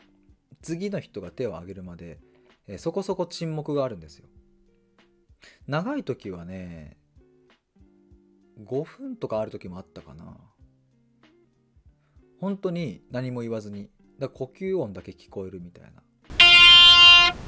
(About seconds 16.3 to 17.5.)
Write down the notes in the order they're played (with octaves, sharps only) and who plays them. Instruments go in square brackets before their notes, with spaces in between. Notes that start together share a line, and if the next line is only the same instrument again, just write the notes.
[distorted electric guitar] F4